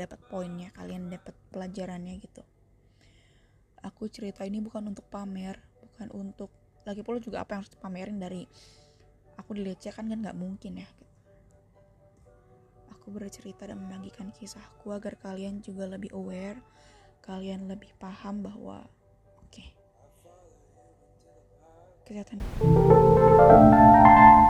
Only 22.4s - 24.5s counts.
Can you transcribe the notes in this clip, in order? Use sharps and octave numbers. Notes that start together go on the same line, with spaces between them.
F2 C3 E3 A4
G4 A#4
A4 C5
A4 C5
A4
D5 F5
C2 A#2 A3 D4 E5 G5
F5 A5
G5 A#5
A5 C6
A5 C6
A5 C6